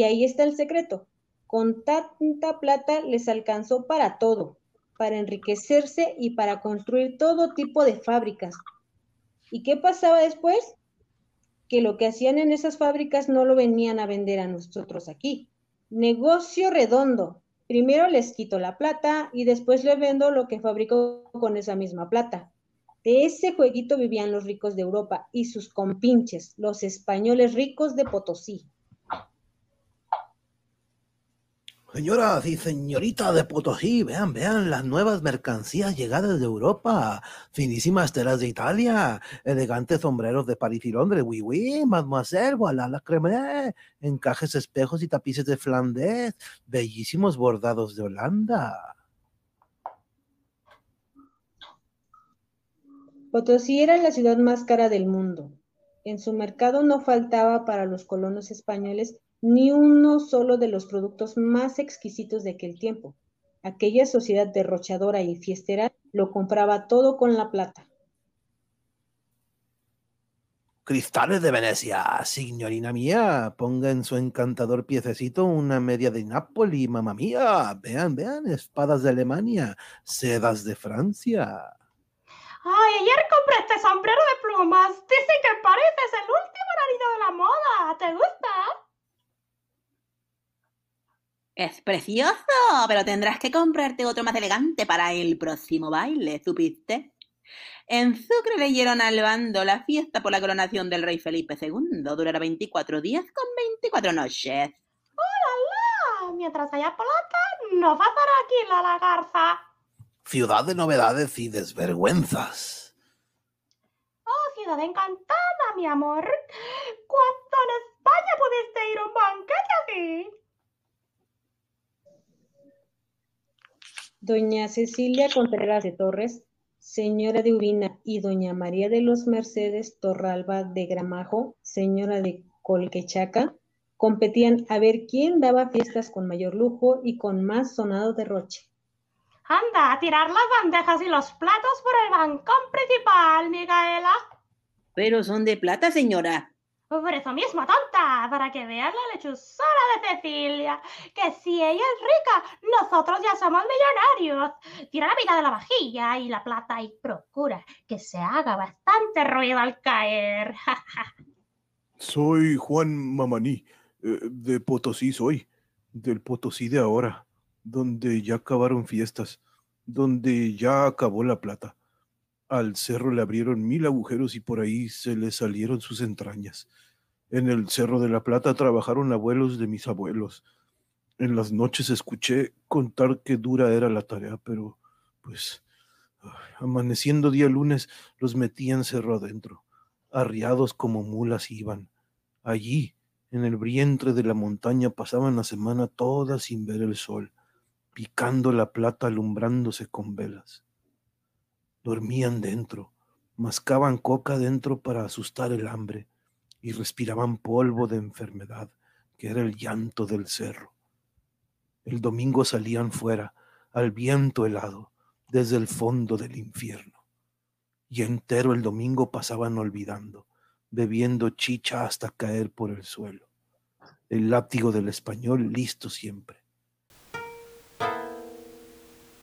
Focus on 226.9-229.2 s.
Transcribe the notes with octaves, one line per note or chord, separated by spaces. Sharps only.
A#4
A#3 B3 E4 A4 C5